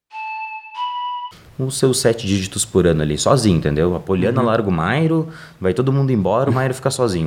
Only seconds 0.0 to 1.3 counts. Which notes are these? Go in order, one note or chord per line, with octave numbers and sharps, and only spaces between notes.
A5
B5